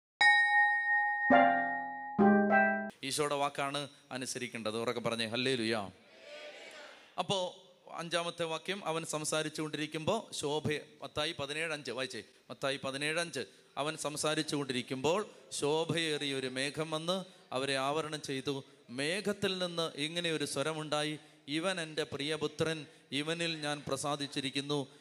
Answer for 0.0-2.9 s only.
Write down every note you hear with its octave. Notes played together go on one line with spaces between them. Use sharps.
G#5 A#6
C4 D5 F5
G#3 G4
E5 G5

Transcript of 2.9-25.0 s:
ഈശോയുടെ വാക്കാണ് അനുസരിക്കേണ്ടത്. ഉറക്കെ പറഞ്ഞേ ഹല്ലേ ലുയാ അപ്പോൾ അഞ്ചാമത്തെ വാക്യം അവൻ സംസാരിച്ചു കൊണ്ടിരിക്കുമ്പോൾ മത്തായി പതിനേഴ് അഞ്ച് വായിച്ചേ. മത്തായി പതിനേഴ് അഞ്ച് അവൻ സംസാരിച്ചു കൊണ്ടിരിക്കുമ്പോൾ ശോഭയേറിയ ഒരു മേഘം വന്ന് അവരെ ആവരണം ചെയ്തു. മേഘത്തിൽ നിന്ന് ഇങ്ങനെ ഒരു സ്വരമുണ്ടായി. ഇവൻ എന്റെ പ്രിയപുത്രൻ ഇവനിൽ ഞാൻ പ്രസാദിച്ചിരിക്കുന്നു.